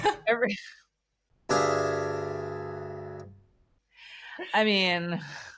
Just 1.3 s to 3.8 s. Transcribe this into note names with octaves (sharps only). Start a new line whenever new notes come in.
D2 G2 D4 G#4 E5 F5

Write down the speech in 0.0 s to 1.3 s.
every.